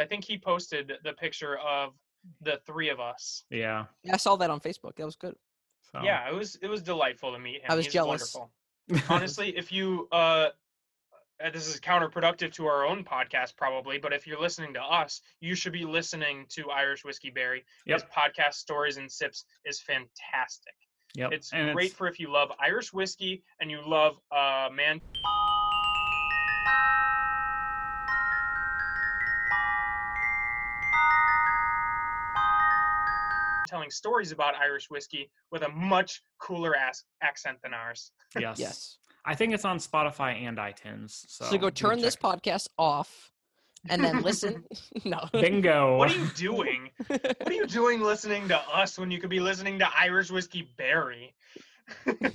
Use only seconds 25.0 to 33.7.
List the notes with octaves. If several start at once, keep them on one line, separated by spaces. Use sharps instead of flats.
G7
G#5 B5 D#6 F#7
F#7
F7
F7
E7
E7
D#7
A#6
A6
G#5 C6 E6 G6 A#6
C6 F6 A#6
A6
G6
G#6
A#6
A6
B6
A#6
B6
G#5 B5 D6 A#6
C7
B6
C7
A#5 D#6 F#6 B6
A#6
A6
G#6
G#5 C6 D#6 G6
A#6
A6
G#6
G6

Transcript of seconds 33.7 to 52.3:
telling stories about Irish whiskey with a much cooler ass accent than ours. yes. Yes. I think it's on Spotify and iTunes. So, So, go turn this podcast off and then listen. no. Bingo. What are you doing? what are you doing listening to us when you could be listening to Irish Whiskey Barry?